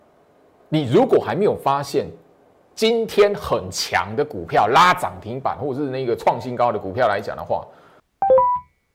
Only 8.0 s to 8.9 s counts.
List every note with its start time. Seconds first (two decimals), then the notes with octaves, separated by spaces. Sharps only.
8.22 G5
8.30 C5
8.38 B5